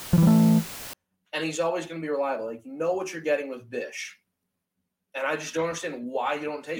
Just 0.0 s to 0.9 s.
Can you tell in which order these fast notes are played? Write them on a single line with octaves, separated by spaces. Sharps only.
F3 E3 G3 A3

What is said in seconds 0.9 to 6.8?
and he's always going to be reliable. Like you know what you're getting with Bish, and I just don't understand why you don't take